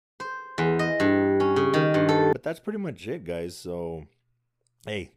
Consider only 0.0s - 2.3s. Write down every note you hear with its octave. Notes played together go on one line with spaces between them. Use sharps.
C5
E2
D#5
G2
C#4
C#3
D#3
G2
A4